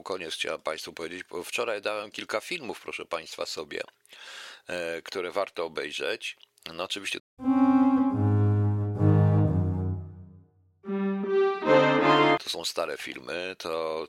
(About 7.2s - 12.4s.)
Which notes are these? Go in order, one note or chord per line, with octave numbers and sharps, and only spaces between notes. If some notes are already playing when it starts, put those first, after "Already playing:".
C4 C#4
G#2
G#2 D#3
F#2
G3
G4
D3 C4 D4 D#4 C5
D3 C#4 D#4 F4 F5 C6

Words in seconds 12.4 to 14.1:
to są stare filmy, to